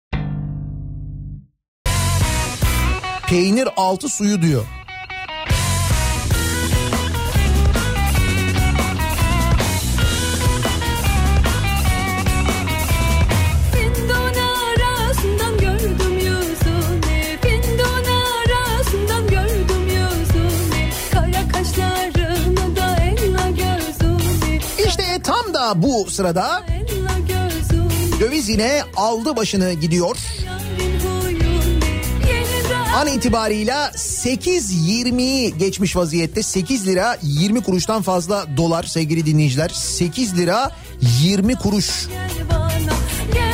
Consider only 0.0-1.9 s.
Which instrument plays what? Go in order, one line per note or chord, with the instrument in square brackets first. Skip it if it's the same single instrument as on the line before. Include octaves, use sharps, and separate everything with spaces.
[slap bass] G1 C2 D3